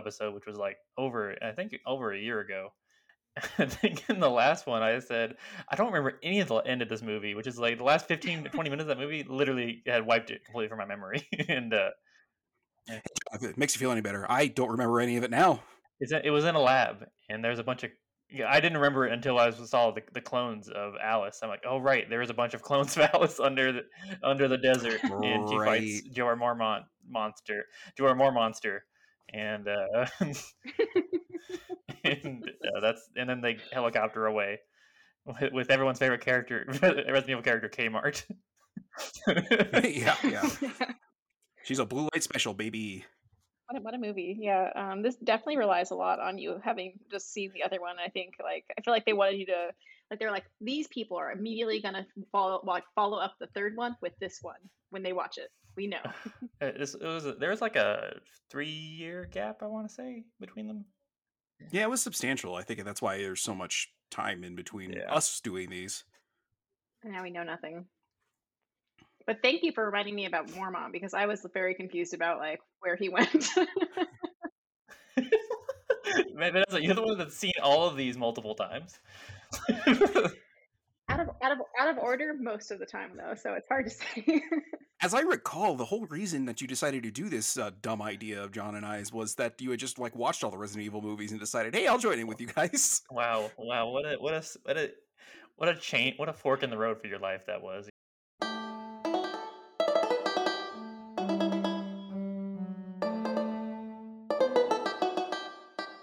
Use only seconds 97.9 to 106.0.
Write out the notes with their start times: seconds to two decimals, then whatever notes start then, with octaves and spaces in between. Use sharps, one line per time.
98.41 A3 G4
99.05 E4
99.14 F#4
99.24 G4
99.34 A4
99.80 E5
99.88 D5
99.95 E5
100.03 A4
100.10 B4
100.26 G4
100.37 F#4
100.46 G4
100.72 A3
101.18 G3 F#4
101.29 E4
101.40 E4
101.52 E4
101.64 E4
102.10 G3
102.56 F#3
103.02 A3 D5
103.25 C5
103.37 D5
104.30 D5
104.40 B3 C5
104.56 B4
104.71 A4
104.86 G4
105.02 F#4
105.17 F#4
105.32 G4
105.79 G4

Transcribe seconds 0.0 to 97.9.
episode, which was like over I think over a year ago. I think in the last one I said I don't remember any of the end of this movie, which is like the last 15 to 20 minutes of that movie literally had wiped it completely from my memory. and uh, it makes you feel any better, I don't remember any of it now. it's it was in a lab, and there's a bunch of yeah, I didn't remember it until I saw the, the clones of Alice. I'm like, oh right, there is a bunch of clones of Alice under the under the desert, and she fights Right. Jorah Mormont monster, Jorah Moore monster, and uh, and uh, that's and then they helicopter away with, with everyone's favorite character, Resident Evil character Kmart. yeah, yeah. She's a blue light special, baby. What a, what a movie. Yeah. Um, this definitely relies a lot on you having just seen the other one. I think like I feel like they wanted you to like they're like these people are immediately gonna follow like follow up the third one with this one when they watch it. We know. This, it was there was like a three year gap, I want to say, between them. Yeah, it was substantial. I think that's why there's so much time in between Yeah. us doing these. And now we know nothing. But thank you for reminding me about Mormont because I was very confused about like where he went. Man, Vanessa, you're the one that's seen all of these multiple times. out of out of out of order most of the time though, so it's hard to say. As I recall, the whole reason that you decided to do this uh, dumb idea of John and I's was that you had just like watched all the Resident Evil movies and decided, "Hey, I'll join in with you guys." wow, wow, what a what a what a what a chain, what a fork in the road for your life that was.